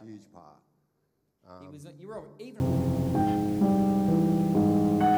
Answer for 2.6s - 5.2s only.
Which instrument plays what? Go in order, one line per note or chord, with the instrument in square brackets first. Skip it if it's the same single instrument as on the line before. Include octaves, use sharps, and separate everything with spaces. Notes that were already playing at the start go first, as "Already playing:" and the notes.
Already playing: [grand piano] F#1 E2 C3
F3
G#2 G5
G3
E3
G#2
F#5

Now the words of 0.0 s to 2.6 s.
A huge part. he was, you were even